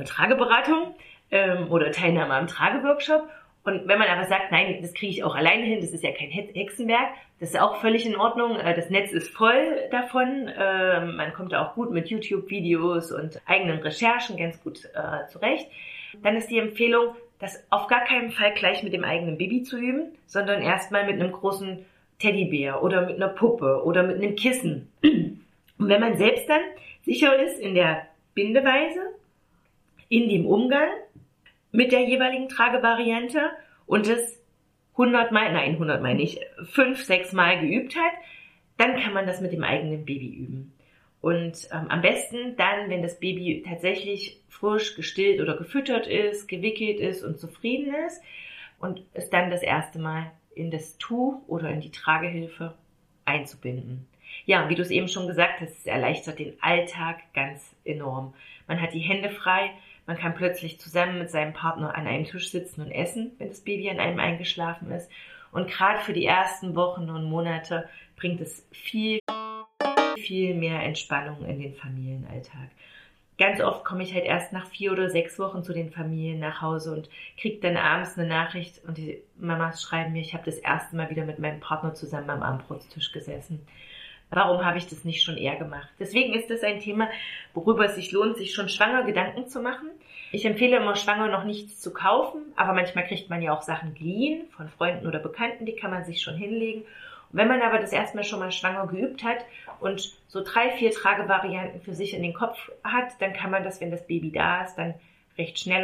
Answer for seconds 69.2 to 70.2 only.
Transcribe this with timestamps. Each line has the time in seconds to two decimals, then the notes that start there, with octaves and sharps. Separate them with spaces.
69.28 A3
69.81 C#4 D5
69.97 C#4 D#4 G4 A#4 D5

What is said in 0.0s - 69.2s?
Trageberatung ähm, oder Teilnahme am Trageworkshop und wenn man aber sagt, nein, das kriege ich auch alleine hin, das ist ja kein Hexenwerk, das ist auch völlig in Ordnung. Äh, das Netz ist voll davon. Ähm, man kommt da auch gut mit YouTube-Videos und eigenen Recherchen ganz gut äh, zurecht. Dann ist die Empfehlung, das auf gar keinen Fall gleich mit dem eigenen Baby zu üben, sondern erstmal mit einem großen Teddybär oder mit einer Puppe oder mit einem Kissen. Und wenn man selbst dann sicher ist in der Bindeweise, in dem Umgang, mit der jeweiligen Tragevariante und es 100 Mal, nein, 100 Mal nicht, 5, 6 Mal geübt hat, dann kann man das mit dem eigenen Baby üben. Und ähm, am besten dann, wenn das Baby tatsächlich frisch gestillt oder gefüttert ist, gewickelt ist und zufrieden ist und es dann das erste Mal in das Tuch oder in die Tragehilfe einzubinden. Ja, wie du es eben schon gesagt hast, es erleichtert den Alltag ganz enorm. Man hat die Hände frei, man kann plötzlich zusammen mit seinem Partner an einem Tisch sitzen und essen, wenn das Baby an einem eingeschlafen ist. Und gerade für die ersten Wochen und Monate bringt es viel,